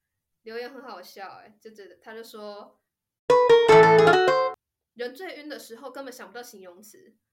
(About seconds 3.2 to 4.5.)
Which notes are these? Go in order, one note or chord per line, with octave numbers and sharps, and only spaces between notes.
B4
A#4
A2 E3 A4
A4
G#4
F4
F#4
C5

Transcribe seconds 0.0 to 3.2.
留言很好笑哎，就觉得他就说，